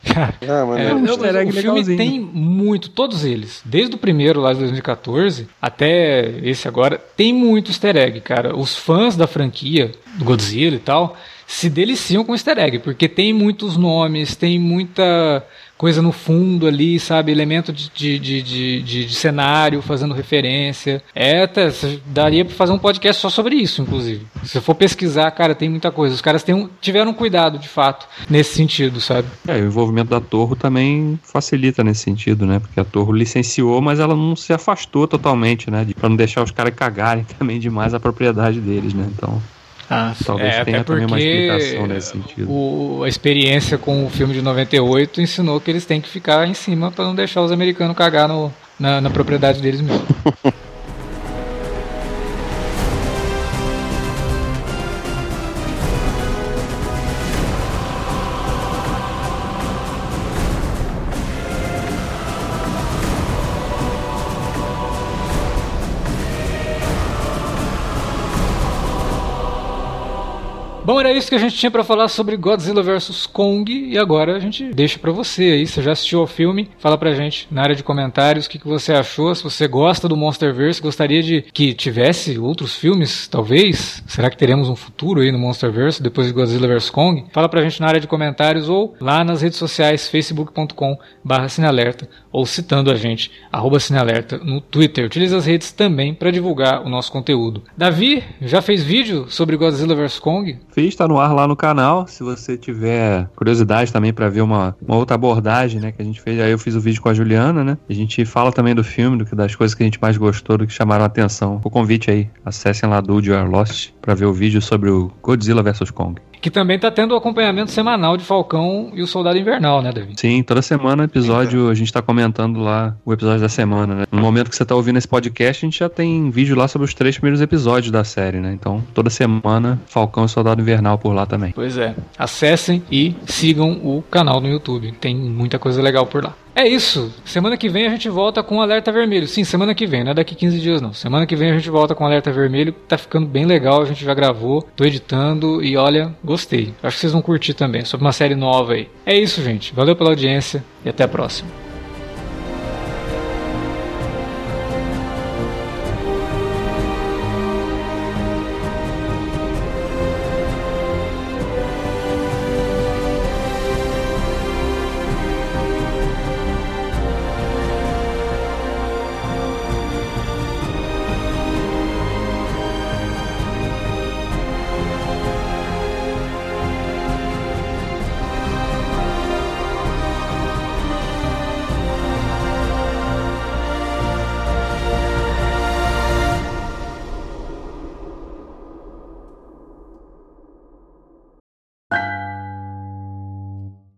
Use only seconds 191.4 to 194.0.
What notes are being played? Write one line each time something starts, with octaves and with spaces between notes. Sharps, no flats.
G2 F5 G#5 F#6 G6 B6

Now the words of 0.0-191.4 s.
ah, mano, é, um não, o filme tem muito, todos eles. Desde o primeiro lá de 2014 até esse agora, tem muito easter egg, cara. Os fãs da franquia, do Godzilla e tal, se deliciam com easter egg, porque tem muitos nomes, tem muita coisa no fundo ali, sabe? Elemento de, de, de, de, cenário fazendo referência. É, até, daria pra fazer um podcast só sobre isso, inclusive. Se for pesquisar, cara, tem muita coisa. Os caras têm, tiveram cuidado, de fato, nesse sentido, sabe? É, o envolvimento da Torre também facilita nesse sentido, né? Porque a Torre licenciou, mas ela não se afastou totalmente, né? Pra não deixar os caras cagarem também demais a propriedade deles, né? Então. Ah, Talvez é, tenha também uma explicação nesse sentido. O, a experiência com o filme de 98 ensinou que eles têm que ficar em cima para não deixar os americanos cagar no, na, na propriedade deles mesmo. Bom, era isso que a gente tinha para falar sobre Godzilla vs Kong e agora a gente deixa para você aí. Você já assistiu ao filme? Fala pra gente na área de comentários o que, que você achou. Se você gosta do Monsterverse, gostaria de que tivesse outros filmes, talvez. Será que teremos um futuro aí no Monsterverse depois de Godzilla vs Kong? Fala pra gente na área de comentários ou lá nas redes sociais facebook.com/cinealerta ou citando a gente @cinealerta no Twitter. Utilize as redes também para divulgar o nosso conteúdo. Davi já fez vídeo sobre Godzilla vs Kong? fiz, tá no ar lá no canal. Se você tiver curiosidade também para ver uma, uma outra abordagem, né, que a gente fez, aí eu fiz o vídeo com a Juliana, né? A gente fala também do filme, do que das coisas que a gente mais gostou, do que chamaram a atenção. O convite aí, acessem lá do You Are Lost para ver o vídeo sobre o Godzilla vs Kong que também está tendo o acompanhamento semanal de Falcão e o Soldado Invernal, né, David? Sim, toda semana episódio, a gente está comentando lá o episódio da semana, né? No momento que você está ouvindo esse podcast, a gente já tem vídeo lá sobre os três primeiros episódios da série, né? Então, toda semana, Falcão e Soldado Invernal por lá também. Pois é. Acessem e sigam o canal no YouTube. Tem muita coisa legal por lá. É isso. Semana que vem a gente volta com alerta vermelho. Sim, semana que vem, não é daqui 15 dias não. Semana que vem a gente volta com alerta vermelho. Tá ficando bem legal, a gente já gravou, tô editando e olha, gostei. Acho que vocês vão curtir também, sobre uma série nova aí. É isso, gente. Valeu pela audiência e até a próxima.